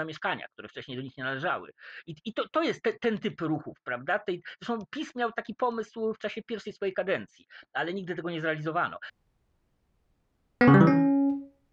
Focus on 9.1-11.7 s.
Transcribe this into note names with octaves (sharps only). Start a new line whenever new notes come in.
B3
C#3
G3
E3
C#4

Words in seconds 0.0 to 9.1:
mieszkania, które wcześniej do nich nie należały. I, i to, to jest te, ten typ ruchów, prawda, tej, zresztą PiS miał taki pomysł w czasie pierwszej swojej kadencji, ale nigdy tego nie zrealizowano.